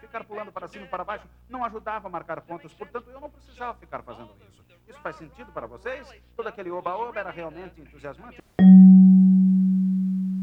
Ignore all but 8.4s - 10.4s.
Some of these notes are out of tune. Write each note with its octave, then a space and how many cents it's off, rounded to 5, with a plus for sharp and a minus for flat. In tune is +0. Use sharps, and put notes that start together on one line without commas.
F#3 +30